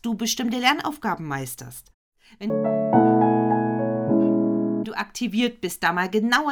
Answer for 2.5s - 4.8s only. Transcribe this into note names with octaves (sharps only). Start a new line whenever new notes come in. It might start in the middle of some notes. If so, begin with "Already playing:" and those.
Already playing: D3 F#3 A3 C#5
E5
B2 A3 E4 F#5
G#5
G#5
C#5
B2 G#3 C#4 E4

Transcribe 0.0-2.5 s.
du bestimmte Lernaufgaben meisterst. Wenn